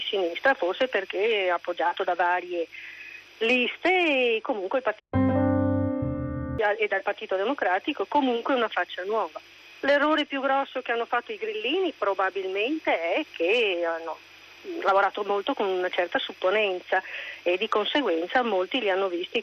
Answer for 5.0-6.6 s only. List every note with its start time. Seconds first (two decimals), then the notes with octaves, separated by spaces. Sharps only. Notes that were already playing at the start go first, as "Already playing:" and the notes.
5.13 G2 D3 G3 C4
5.29 C4
5.35 D4
6.02 E1 D2 C3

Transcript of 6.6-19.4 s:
e dal Partito Democratico, comunque una faccia nuova. L'errore più grosso che hanno fatto i grillini probabilmente è che hanno lavorato molto con una certa supponenza e di conseguenza molti li hanno visti